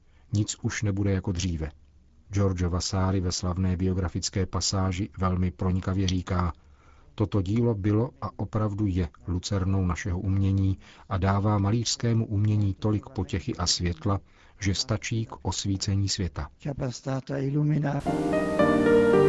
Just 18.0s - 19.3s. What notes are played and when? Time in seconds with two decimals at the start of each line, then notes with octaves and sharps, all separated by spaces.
18.05 F2 D#3 G3 D4 F5
18.33 D#5
18.59 G2 D#3 A#3 D4 D5
18.86 A#4
19.13 D3 G3 G4